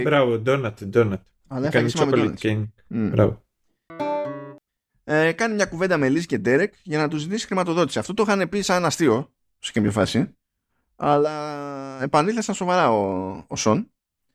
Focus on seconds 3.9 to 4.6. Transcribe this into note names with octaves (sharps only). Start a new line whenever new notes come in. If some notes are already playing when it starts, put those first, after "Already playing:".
Already playing: E3
G3 D4
C#3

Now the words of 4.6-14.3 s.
ε, κάνει μια κουβέντα με Λίζ και Ντέρεκ για να τους ζητήσει χρηματοδότηση. Αυτό το είχαν πει σαν αστείο σε κάποια φάση, αλλά επανήλθε σοβαρά ο, ο Σον